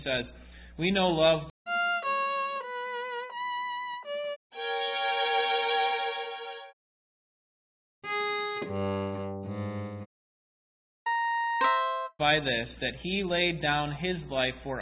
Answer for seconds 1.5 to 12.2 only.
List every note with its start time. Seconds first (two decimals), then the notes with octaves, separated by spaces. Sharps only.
1.69 F5
2.06 C#5
2.65 B4
3.34 B5
4.06 D5
4.57 A#4 C#5 G5 F6 G#6
8.05 G#4
8.66 G2
9.45 G#2
11.07 A#5
11.61 C5 E5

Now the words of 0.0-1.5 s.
says, "We know love